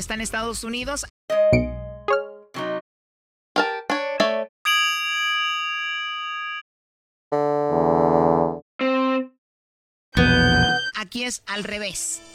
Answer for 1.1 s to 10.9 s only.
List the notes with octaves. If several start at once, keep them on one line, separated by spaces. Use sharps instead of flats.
G#3 D#5
B1 C#7 D7
G#4 C#5 F6
C3 F#3 D#4
G4 A#4 A5
D4 C#5
A3 C#5 D5 E5
D#6 G#6 D7 F7 F#7
D3
E2
C4
A#1 E2 B2 B3 G6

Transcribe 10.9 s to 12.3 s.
Aquí es al revés.